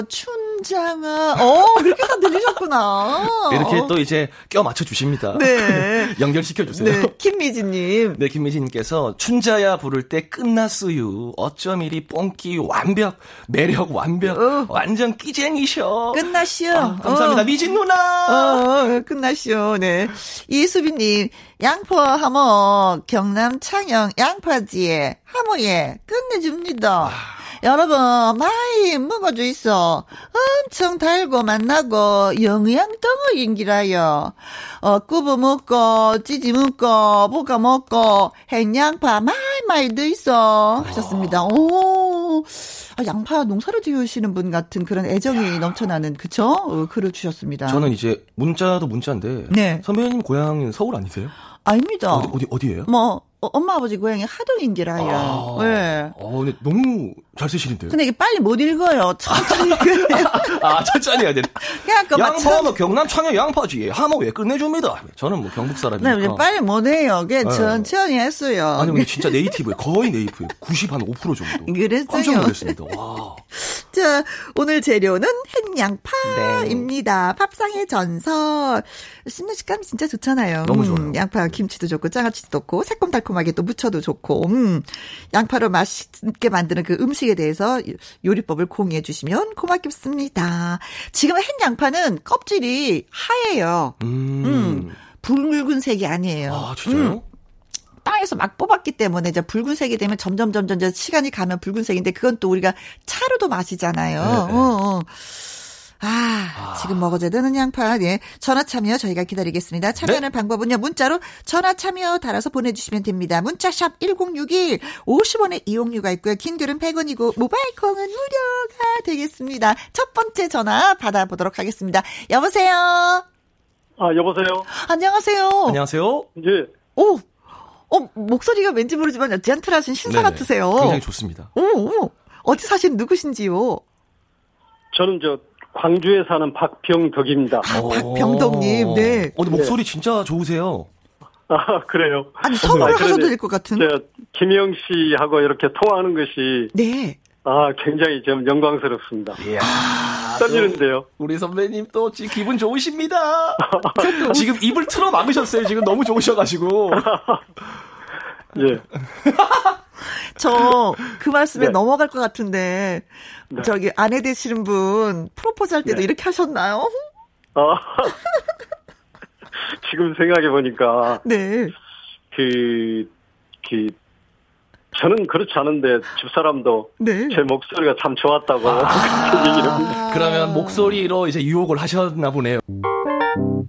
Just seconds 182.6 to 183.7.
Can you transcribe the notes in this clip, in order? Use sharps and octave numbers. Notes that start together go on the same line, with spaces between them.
G2
G4 A#4 C6 C#6
D4 C#5 A5 C6
A#4 G5 A#5 F6 A6
G2 C3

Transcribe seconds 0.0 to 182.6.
춘장아. 어, 그렇게 다 들리셨구나. 이렇게 또 이제 껴 맞춰 주십니다. 네. 연결시켜 주세요. 네, 김미진님. 네, 김미진님께서 춘자야 부를 때 끝났어요. 어쩜 이리 뽕기 완벽, 매력 완벽, 어. 완전 끼쟁이셔. 끝나시오. 아, 감사합니다, 어. 미진 누나. 어, 끝나시오. 네. 이수빈님, 양포 하모, 경남 창녕 양파지에, 하모에, 끝내줍니다. 여러분, 많이 먹어줘 있어. 엄청 달고 맛나고, 영양 덩어리인기라요. 어, 꾸부 먹고, 찌지 먹고, 볶아 먹고, 햇양파 많이 많이 더 있어. 하셨습니다. 오, 아, 양파 농사를 지으시는 분 같은 그런 애정이 넘쳐나는, 그쵸? 어, 글을 주셨습니다. 저는 이제 문자도 문자인데 네. 선배님 고향은 서울 아니세요? 아닙니다. 어디 어디 어디예요? 뭐 어, 엄마 아버지 고향이 하동인지라요. 네. 어, 근데 너무 잘 쓰시는데요. 근데 이게 빨리 못 읽어요. 천천히. 아, 천천히 해야 되네. 그냥 그 양파는 뭐 경남 창녕 양파지. 하모 왜 끝내줍니다. 저는 뭐 경북 네, 사람이니까. 이제 빨리 못 해요. 그게 네. 천천히 했어요. 아니 근데 진짜 네이티브예요. 거의 네이티브예요. 90한 5% 정도. 그랬어요. 깜짝 놀랐습니다. 와. 자, 오늘 재료는 햇양파입니다. pap상의 전설. 씹는 식감이 진짜 좋잖아요. 너무 음, 좋아요. 양파 김치도 좋고 장아찌도 좋고 새콤달콤 하게 또 무쳐도 좋고 음, 양파로 맛있게 만드는 그 음식에 대해서 요리법을 공유해 주시면 고맙겠습니다. 지금 햇 양파는 껍질이 하얘요. 음. 음, 붉은색이 아니에요. 아, 진짜요? 음. 땅에서 막 뽑았기 때문에 이제 붉은색이 되면 점점 점점 시간이 가면 붉은색인데 그건 또 우리가 차로도 마시잖아요. 네, 네. 어, 어. 아, 지금 먹어줘야 되는 양파. 예. 전화 참여 저희가 기다리겠습니다. 참여하는 네. 방법은요. 문자로 전화 참여 달아서 보내주시면 됩니다. 문자샵 1061 50원의 이용료가 있고요. 긴 글은 100원이고 모바일 콩은 무료가 되겠습니다. 첫 번째 전화 받아보도록 하겠습니다. 여보세요. 아, 여보세요? 안녕하세요. 안녕하세요. 예. 오, 어, 목소리가 왠지 모르지만 젠틀하신 신사 네네. 같으세요. 굉장히 좋습니다. 오, 오, 어디 사시는 누구신지요? 저는 저 광주에 사는 박병덕입니다. 아, 박병덕님, 네. 어, 근데 목소리 진짜 좋으세요. 아, 그래요? 아니, 선물을 아, 하셔도 될 것 같은. 저 김영 씨하고 이렇게 통화하는 것이 네. 아, 굉장히 좀 영광스럽습니다. 이야. 떨리는데요. 우리 선배님 또 지금 기분 좋으십니다. 지금 입을 틀어 막으셨어요. 지금 너무 좋으셔가지고. 예. 저 그 말씀에 네. 넘어갈 것 같은데, 저기 아내 되시는 분 프로포즈 할 때도 네. 이렇게 하셨나요? 아, 지금 생각해 보니까 네. 그, 그, 저는 그렇지 않은데 집사람도 네. 제 목소리가 참 좋았다고 아. 그러면 목소리로 이제 유혹을 하셨나 보네요.